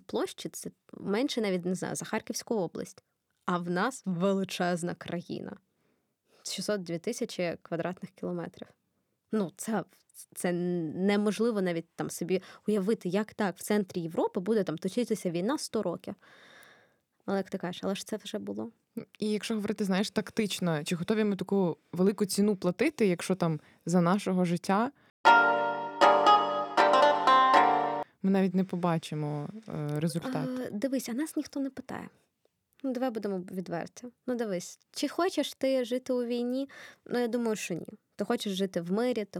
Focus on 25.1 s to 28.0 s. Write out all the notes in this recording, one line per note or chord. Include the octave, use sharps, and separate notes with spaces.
D3 G3 A#3 A#4
D3 G3 A#3 G#4
G#4
D3 G3 A#3 G4
C4
D4
C4
D3 G3 A#3